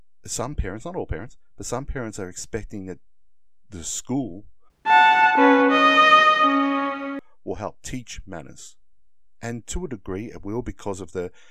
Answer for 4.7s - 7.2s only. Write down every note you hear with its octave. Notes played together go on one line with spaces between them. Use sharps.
F#5 A5
C#4 B4
D#5
C#4